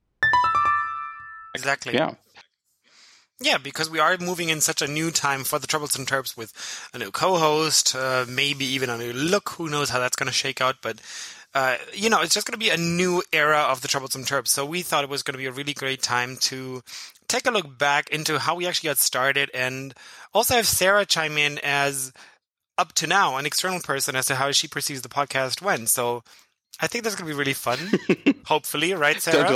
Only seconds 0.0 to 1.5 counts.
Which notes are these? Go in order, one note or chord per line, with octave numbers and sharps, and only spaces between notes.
A6
B5
E6
D6
D6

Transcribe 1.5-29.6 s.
Exactly. Yeah. Yeah, because we are moving in such a new time for the Troublesome Terps with a new co-host, uh, maybe even a new look. Who knows how that's going to shake out? But uh, you know, it's just going to be a new era of the Troublesome Terps. So we thought it was going to be a really great time to take a look back into how we actually got started, and also have Sarah chime in as up to now an external person as to how she perceives the podcast went. So. I think that's going to be really fun. Hopefully, right, Sarah?